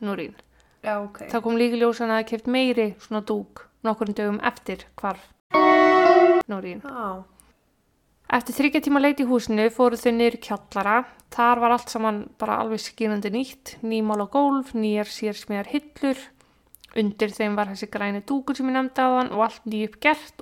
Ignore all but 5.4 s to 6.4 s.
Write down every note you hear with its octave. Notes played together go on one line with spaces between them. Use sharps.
D#4 F#4 E5 C#6
F4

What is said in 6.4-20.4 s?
Núrín. Já, Eftir þryggja tíma leit í húsinu fóru þau niður kjallara. Þar var allt saman bara alveg skýrandi nýtt, nýmál á gólf, nýjar sérsmíðar hillur. Undir þeim var þessi græni dúkur sem ég nefndi á hann og allt nýjup gert